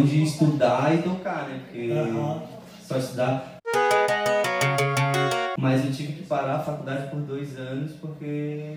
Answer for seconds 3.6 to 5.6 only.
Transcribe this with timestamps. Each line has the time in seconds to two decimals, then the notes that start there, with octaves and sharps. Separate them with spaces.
3.66 A#4
3.74 B3 G#4 B4
3.91 G#3
4.08 G#3 D#5 F#5
4.26 B3
4.44 F#3 C#5 F5
4.61 C#3
4.78 C#3
4.97 C#3
5.14 F#4
5.31 A#3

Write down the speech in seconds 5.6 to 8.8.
mas eu tive que parar a faculdade por dois anos porque